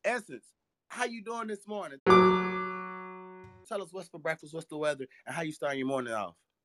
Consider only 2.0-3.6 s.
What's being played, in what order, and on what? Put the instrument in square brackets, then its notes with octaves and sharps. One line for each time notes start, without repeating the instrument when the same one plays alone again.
[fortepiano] F#3 D6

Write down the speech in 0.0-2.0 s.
Essence, how you doing this morning?